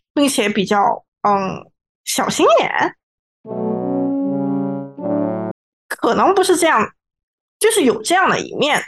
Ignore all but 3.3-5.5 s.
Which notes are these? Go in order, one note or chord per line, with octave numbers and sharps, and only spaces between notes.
B2 F#3 A3
C#4
C#3 G3
A2 F#3 D4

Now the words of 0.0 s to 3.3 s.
并且比较嗯小心眼，